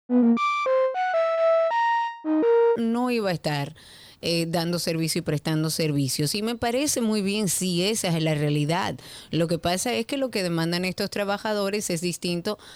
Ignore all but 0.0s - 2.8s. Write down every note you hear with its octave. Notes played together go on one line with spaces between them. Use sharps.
B3
A#3
D6
C5
F#5
E5
E5
A#5
D#4
A#4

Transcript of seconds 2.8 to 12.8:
no iba a estar eh, dando servicio y prestando servicios. Y me parece muy bien si esa es la realidad. Lo que pasa es que lo que demandan estos trabajadores es distinto